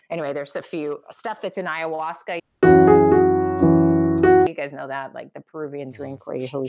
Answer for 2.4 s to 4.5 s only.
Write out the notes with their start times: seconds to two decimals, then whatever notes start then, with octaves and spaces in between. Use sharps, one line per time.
2.63 F#2 E3 F#4
2.87 G#4
3.12 F#4
3.60 F#2 E3
4.23 F#4